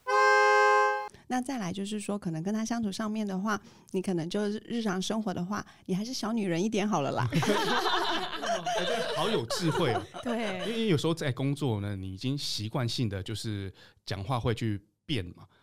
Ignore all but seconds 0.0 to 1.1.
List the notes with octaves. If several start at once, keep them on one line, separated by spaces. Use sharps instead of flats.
G#4 C5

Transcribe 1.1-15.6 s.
那再来就是说，可能跟他相处上面的话，你可能就是日常生活的话，你还是小女人一点好了啦。我觉得好有智慧哦。对，因为有时候在工作呢，你已经习惯性的就是讲话会去辩嘛，